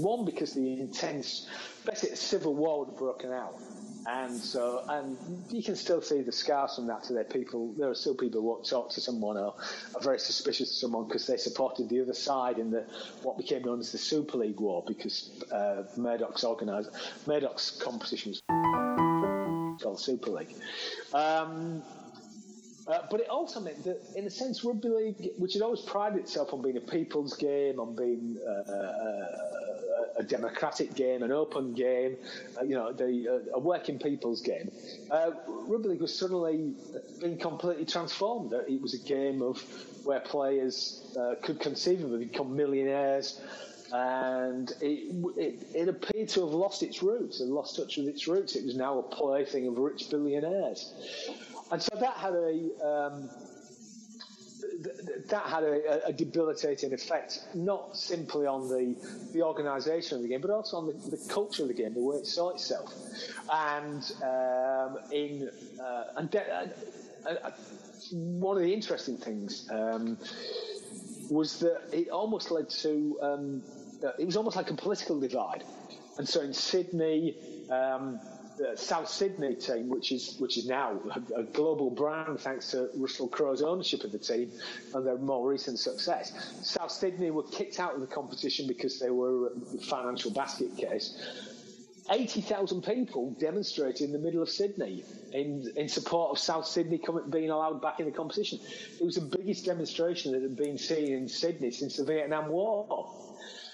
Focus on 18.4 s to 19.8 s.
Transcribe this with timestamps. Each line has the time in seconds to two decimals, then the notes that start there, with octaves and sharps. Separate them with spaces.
18.49 E3 A5
18.64 B5
18.73 B3 D4 D6
18.97 E3 B5
19.22 G3 D4
19.46 E3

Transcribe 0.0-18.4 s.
One, because the intense, basically, civil war had broken out, and so and you can still see the scars from that today. People, there are still people who talk to someone or are very suspicious of someone because they supported the other side in the what became known as the Super League War because uh, Murdoch's organised Murdoch's competition was